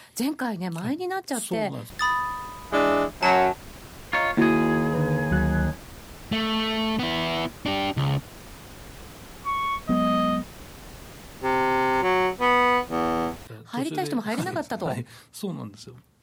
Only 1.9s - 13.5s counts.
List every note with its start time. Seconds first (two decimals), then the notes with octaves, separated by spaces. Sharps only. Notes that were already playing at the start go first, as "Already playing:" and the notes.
1.99 B5 D#6 A6
2.73 E3 G#3 D4
3.23 F#2 F#3 A5
4.13 F4 C#5 D#5 A#5
4.37 D#2 A#3 E4 F#4 G#4
4.94 D3 D#3 B4
5.31 D2 F#3 F#6
6.32 A3
6.99 B3 E4
7.66 D4 G4
7.97 C#2
9.46 C#6
9.89 F#3 G#3 B3 D#5
11.43 C3
12.03 F#3
12.41 B3
12.90 E2